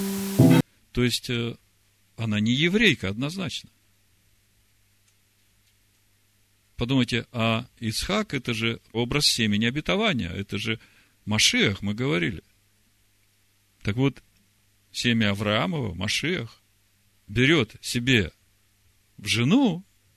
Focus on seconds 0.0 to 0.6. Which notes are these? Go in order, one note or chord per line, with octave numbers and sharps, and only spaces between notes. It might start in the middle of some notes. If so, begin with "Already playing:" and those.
Already playing: G3
C3 E3 B3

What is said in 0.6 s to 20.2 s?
То есть, э, она не еврейка однозначно. Подумайте, а Ицхак это же образ семени обетования, это же Машиах, мы говорили. Так вот, семя Авраамова, Машиах, берет себе в жену